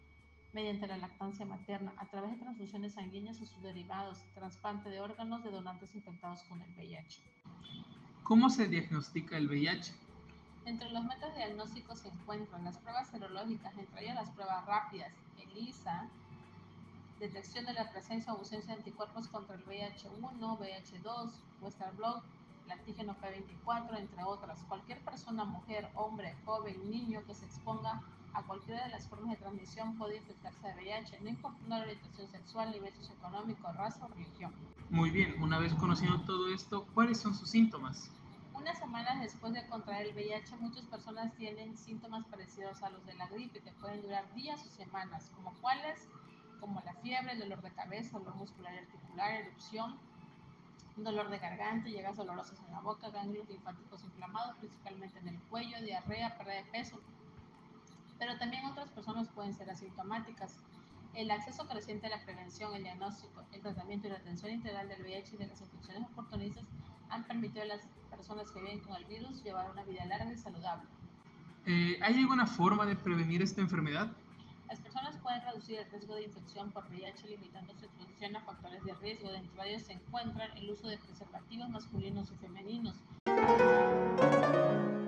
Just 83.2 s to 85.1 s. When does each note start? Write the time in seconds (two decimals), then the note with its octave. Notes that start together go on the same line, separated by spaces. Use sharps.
83.26 A#3 G4
83.37 A4
83.42 D2
83.48 A#4
83.58 F#3 B4
83.74 F#3
83.90 D2
84.06 A#3
84.18 C5
84.21 D3 C#5
84.32 C#5
84.37 D3
84.43 D5
84.53 F3 D#5
84.68 G#3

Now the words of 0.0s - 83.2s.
mediante la lactancia materna, a través de transfusiones sanguíneas o sus derivados, trasplante de órganos de donantes infectados con el VIH. ¿Cómo se diagnostica el VIH? Entre los métodos diagnósticos se encuentran las pruebas serológicas, entre ellas las pruebas rápidas, ELISA, detección de la presencia o ausencia de anticuerpos contra el VIH1, VIH2, Western Blot, el antígeno P24, entre otras. Cualquier persona, mujer, hombre, joven, niño que se exponga a cualquiera de las formas de transmisión puede infectarse de VIH, no importa la orientación sexual, nivel socioeconómico, raza o religión. Muy bien, una vez conociendo todo esto, ¿cuáles son sus síntomas? Unas semanas después de contraer el VIH, muchas personas tienen síntomas parecidos a los de la gripe, que pueden durar días o semanas, como cuáles, como la fiebre, el dolor de cabeza, dolor muscular y articular, erupción, dolor de garganta, llegas dolorosas en la boca, ganglios linfáticos inflamados, principalmente en el cuello, diarrea, pérdida de peso, pero también otras personas pueden ser asintomáticas. El acceso creciente a la prevención, el diagnóstico, el tratamiento y la atención integral del VIH y de las infecciones oportunistas han permitido a las personas que viven con el virus llevar una vida larga y saludable. Eh, ¿Hay alguna forma de prevenir esta enfermedad? Las personas pueden reducir el riesgo de infección por VIH limitando su exposición a factores de riesgo. Dentro de ellos se encuentran el uso de preservativos masculinos y femeninos,